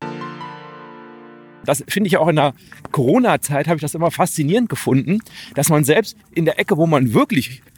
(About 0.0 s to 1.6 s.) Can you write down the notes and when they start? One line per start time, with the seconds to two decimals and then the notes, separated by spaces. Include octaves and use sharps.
0.02 D3 F3 A#3 A5
0.21 C6
0.41 B5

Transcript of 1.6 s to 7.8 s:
das finde ich auch in der Corona-Zeit, habe ich das immer faszinierend gefunden, dass man selbst in der Ecke, wo man wirklich